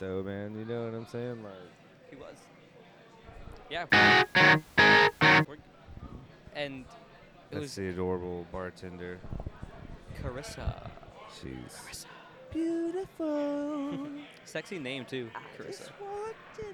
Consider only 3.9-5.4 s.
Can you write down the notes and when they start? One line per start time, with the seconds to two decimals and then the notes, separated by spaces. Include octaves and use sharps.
3.93 G#2 F#4 G#4
4.36 D#3 F#3
4.79 G#2 G#4 A#4
5.22 D#3 F#3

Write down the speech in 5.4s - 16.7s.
we're. And it that's was the adorable bartender. Carissa. She's Carissa. Beautiful. Sexy name too, I Carissa. just want you